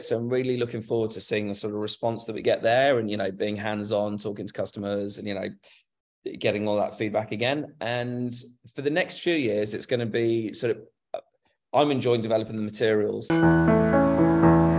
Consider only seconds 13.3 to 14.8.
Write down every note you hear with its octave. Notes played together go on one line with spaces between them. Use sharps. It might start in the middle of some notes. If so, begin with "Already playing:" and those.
Already playing: E3 F#6
E2
A3
C#4
E3
E2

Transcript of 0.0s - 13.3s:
So I'm really looking forward to seeing the sort of response that we get there, and you know, being hands on, talking to customers, and you know, getting all that feedback again. And for the next few years, it's going to be sort of uh, I'm enjoying developing the materials.